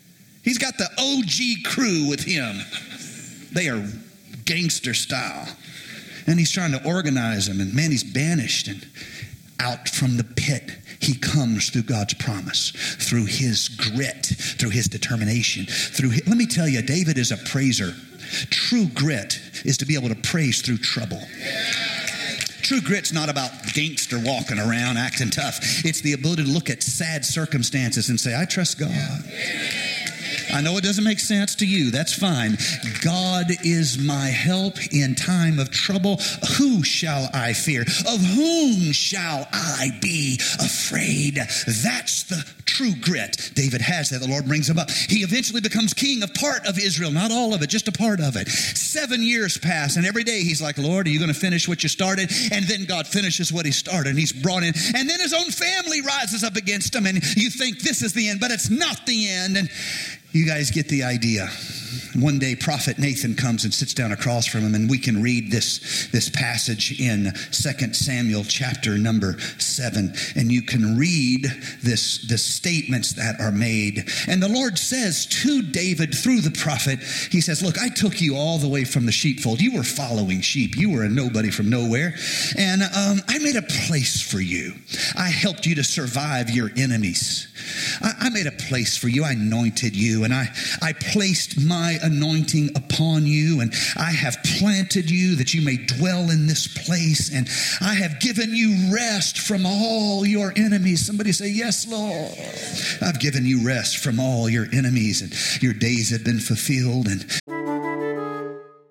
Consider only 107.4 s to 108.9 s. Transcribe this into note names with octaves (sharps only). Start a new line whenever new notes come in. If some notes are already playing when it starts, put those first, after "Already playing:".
D3 E4
D4
E4
A4
G#4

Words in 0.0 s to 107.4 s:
He's got the OG crew with him. They are gangster style. And he's trying to organize them, and man, he's banished and out from the pit. He comes through God's promise, through his grit, through his determination. Through his, let me tell you, David is a praiser. True grit is to be able to praise through trouble. True grit's not about gangster walking around acting tough. It's the ability to look at sad circumstances and say, I trust God. I know it doesn't make sense to you. That's fine. God is my help in time of trouble. Who shall I fear? Of whom shall I be afraid? That's the true grit David has that the Lord brings him up. He eventually becomes king of part of Israel, not all of it, just a part of it. Seven years pass, and every day he's like, Lord, are you going to finish what you started? And then God finishes what he started, and he's brought in. And then his own family rises up against him, and you think this is the end, but it's not the end. And you guys get the idea. One day, Prophet Nathan comes and sits down across from him, and we can read this, this passage in 2 Samuel chapter number 7. And you can read this, the statements that are made. And the Lord says to David through the prophet, He says, Look, I took you all the way from the sheepfold. You were following sheep, you were a nobody from nowhere. And um, I made a place for you. I helped you to survive your enemies. I, I made a place for you. I anointed you, and I, I placed my anointing upon you, and I have planted you that you may dwell in this place, and I have given you rest from all your enemies. Somebody say, Yes, Lord. I've given you rest from all your enemies, and your days have been fulfilled, and